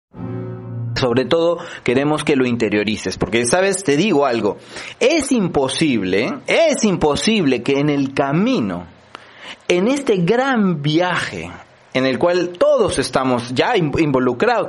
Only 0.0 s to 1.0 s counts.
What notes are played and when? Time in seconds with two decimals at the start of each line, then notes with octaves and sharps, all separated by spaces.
0.10 A#1 G2 B2 F3 F#3 C4
0.64 A#2